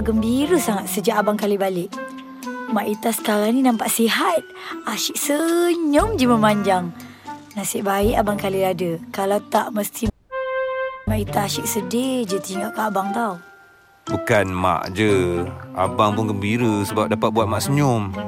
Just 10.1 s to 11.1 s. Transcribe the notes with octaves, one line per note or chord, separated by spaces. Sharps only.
C5